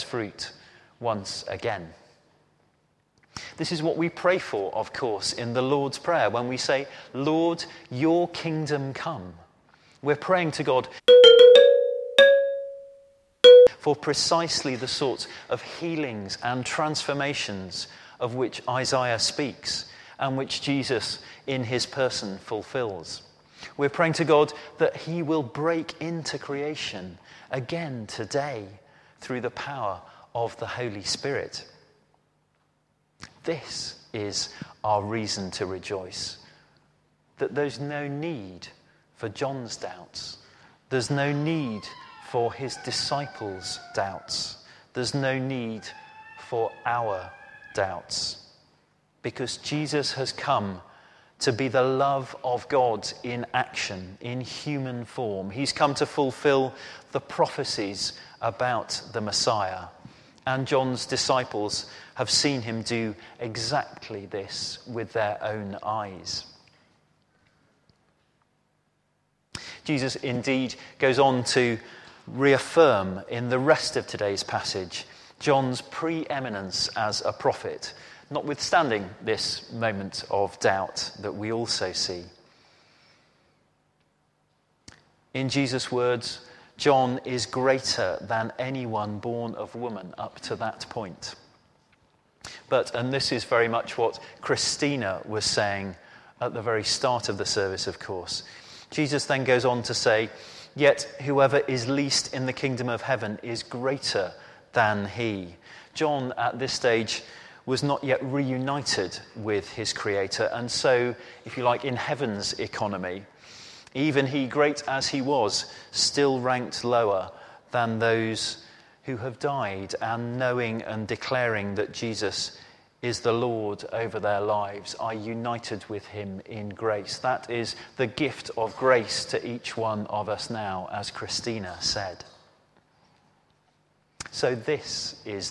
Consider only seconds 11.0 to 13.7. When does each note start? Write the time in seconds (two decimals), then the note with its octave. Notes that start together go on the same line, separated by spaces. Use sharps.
11.08 B4
11.24 A#4
11.39 B4
11.55 C#5
12.18 C#5
13.44 B4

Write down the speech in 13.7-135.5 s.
for precisely the sorts of healings and transformations of which Isaiah speaks and which Jesus in his person fulfills. We're praying to God that He will break into creation again today through the power of the Holy Spirit. This is our reason to rejoice. That there's no need for John's doubts, there's no need for his disciples' doubts, there's no need for our doubts. Because Jesus has come to be the love of God in action, in human form. He's come to fulfill the prophecies about the Messiah. And John's disciples have seen him do exactly this with their own eyes. Jesus indeed goes on to reaffirm in the rest of today's passage John's preeminence as a prophet notwithstanding this moment of doubt that we also see. In Jesus' words, John is greater than anyone born of woman up to that point. But, and this is very much what Christina was saying at the very start of the service, of course. Jesus then goes on to say, Yet whoever is least in the kingdom of heaven is greater than he. John, at this stage, was not yet reunited with his Creator. And so, if you like, in heaven's economy, even he, great as he was, still ranked lower than those who have died and knowing and declaring that Jesus is the Lord over their lives, are united with him in grace. That is the gift of grace to each one of us now, as Christina said. So, this is